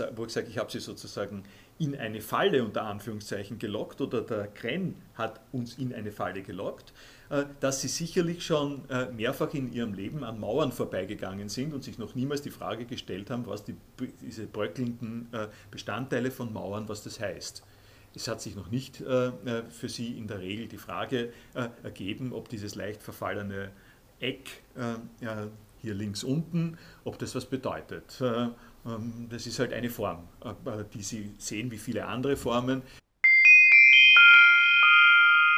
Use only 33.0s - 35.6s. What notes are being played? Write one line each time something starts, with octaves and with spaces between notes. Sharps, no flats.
C7
D#7
D7
G7
F6
D7
D#6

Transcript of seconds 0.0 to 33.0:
wo ich sage, ich habe Sie sozusagen in eine Falle unter Anführungszeichen gelockt oder der Krenn hat uns in eine Falle gelockt, äh, dass sie sicherlich schon äh, mehrfach in ihrem Leben an Mauern vorbeigegangen sind und sich noch niemals die Frage gestellt haben, was die, diese bröckelnden äh, Bestandteile von Mauern, was das heißt. Es hat sich noch nicht für sie in der Regel die Frage ergeben, ob dieses leicht verfallene Eck hier links unten, ob das was bedeutet. Ähm, das ist halt eine Form, äh, die Sie sehen wie viele andere Formen,